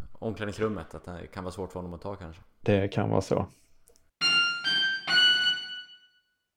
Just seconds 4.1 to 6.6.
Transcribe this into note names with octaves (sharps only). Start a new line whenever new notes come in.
F6
G6
F#6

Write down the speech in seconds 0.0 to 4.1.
omklädningsrummet att det kan vara svårt för honom att ta kanske. Det kan vara så.